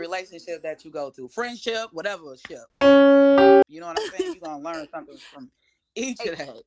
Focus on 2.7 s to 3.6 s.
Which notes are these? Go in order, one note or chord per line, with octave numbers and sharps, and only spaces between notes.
C#4
G4